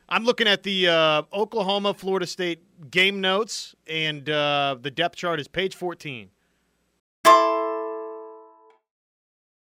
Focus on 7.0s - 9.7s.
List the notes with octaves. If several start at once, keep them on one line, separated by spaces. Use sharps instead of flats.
E4 A4 C6 D6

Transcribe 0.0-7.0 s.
I'm looking at the uh, Oklahoma Florida State game notes, and uh, the depth chart is page 14.